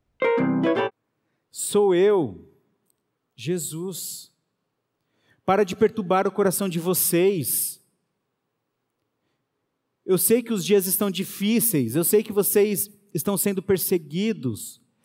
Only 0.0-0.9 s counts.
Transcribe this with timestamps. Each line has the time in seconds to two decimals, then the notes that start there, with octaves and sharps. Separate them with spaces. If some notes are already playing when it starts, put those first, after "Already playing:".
0.22 A#4 C5
0.37 E2 G2 C3 E3 C4
0.63 E4 B4 C#5
0.75 A#2 F4 G4 A4 C#5 B5